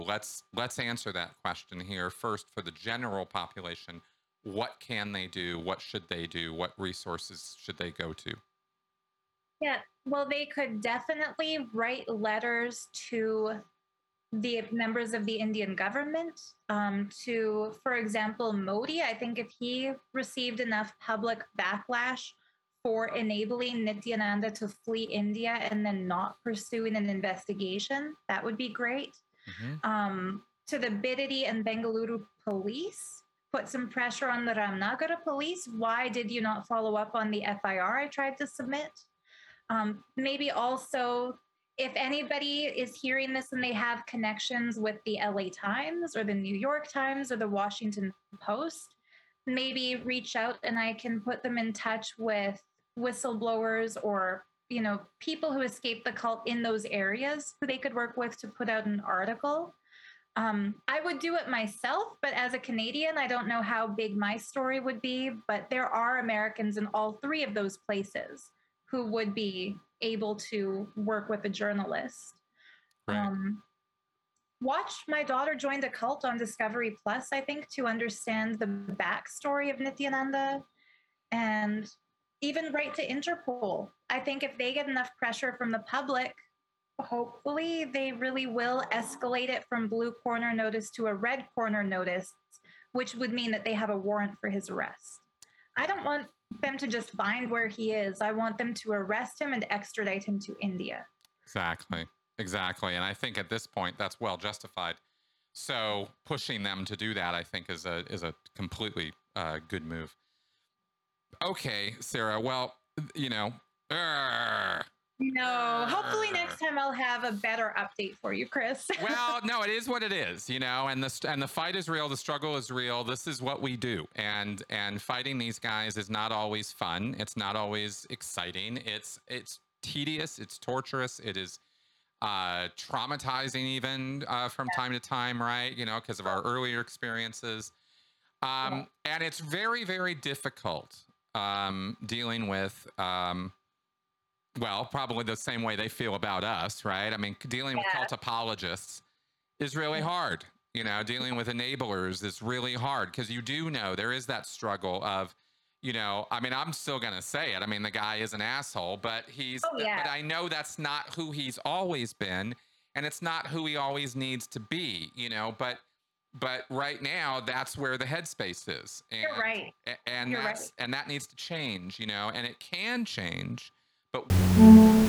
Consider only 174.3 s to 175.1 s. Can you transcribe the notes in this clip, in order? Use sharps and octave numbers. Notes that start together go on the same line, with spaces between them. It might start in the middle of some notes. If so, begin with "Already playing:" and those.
Already playing: F#2
A3